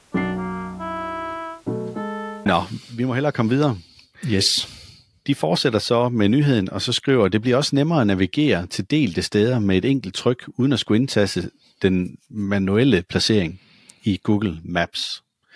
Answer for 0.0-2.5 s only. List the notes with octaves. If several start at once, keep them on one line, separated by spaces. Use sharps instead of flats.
B1 F#2 D4 C7
A#3
E4
B2 F#3 A3
G#3 A4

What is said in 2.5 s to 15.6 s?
Nå, vi må hellere komme videre. Yes. De fortsætter så med nyheden, og så skriver, at det bliver også nemmere at navigere til delte steder med et enkelt tryk, uden at skulle indtaste den manuelle placering i Google Maps.